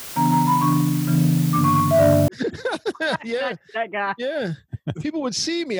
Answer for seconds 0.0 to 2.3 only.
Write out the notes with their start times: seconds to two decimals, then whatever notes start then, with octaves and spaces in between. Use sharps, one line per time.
0.16 C#3 E3 B3 D4 A#5
0.32 A#5
0.47 B5
0.61 C#3 E3 B3 D4 C#6
1.07 C#3 E3 B3 D4
1.53 G2 D3 A#3 D4 D6
1.64 C#6
1.75 C#6
1.91 E5
1.98 G2 D3 A#3 D4 D5